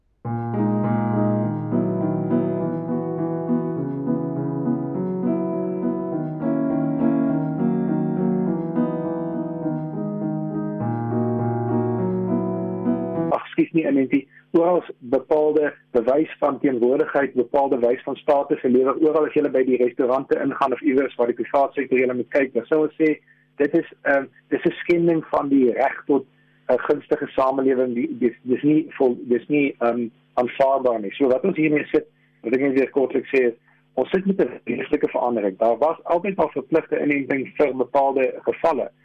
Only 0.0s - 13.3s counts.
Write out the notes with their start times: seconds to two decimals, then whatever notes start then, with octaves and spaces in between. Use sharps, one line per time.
0.25 A#2
0.53 G#3 D#4
0.84 A#2
1.13 G#3 D#4
1.43 D#3
1.71 F#3 B3 E4
2.01 D#3
2.30 F#3 B3 E4
2.60 E3
2.88 B3 F#4
3.18 E3
3.47 B3 F#4
3.76 C#3
4.06 E3 B3
4.36 C#3
4.65 E3 B3
4.94 F#3
5.23 B3 E4
5.53 F#3
5.82 B3 E4
6.12 D#3
6.40 A#3 C#4 E4
6.70 D#3
6.99 A#3 C#4 E4
7.29 D#3
7.58 F#3 A#3
7.88 D#3
8.17 F#3 A#3
8.46 E3
8.75 B3 D#4
9.04 E3
9.33 B3 D#4
9.63 D#3
9.93 G#3 D#4
10.21 D#3
10.51 G#3 D#4
10.80 A#2
11.10 A#3 D#4 F#4
11.39 A#2
11.68 A#3 D#4 F#4
11.98 F#3
12.28 B3 E4
12.56 F#3
12.85 B3 E4
13.15 E3